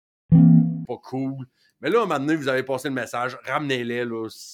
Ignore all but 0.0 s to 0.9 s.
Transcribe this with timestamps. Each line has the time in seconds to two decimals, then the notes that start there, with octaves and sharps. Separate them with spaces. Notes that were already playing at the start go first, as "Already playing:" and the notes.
0.32 E3
0.35 C4
0.38 A#3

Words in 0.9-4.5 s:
pas cool. Mais là, un moment donné, vous avez passé le message, ramenez-les, là.